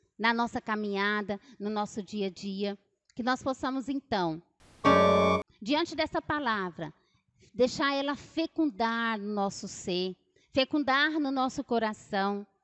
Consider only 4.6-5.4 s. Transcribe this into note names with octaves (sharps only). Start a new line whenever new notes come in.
F#2 G#3 A3 C#4 D5 C#6 D6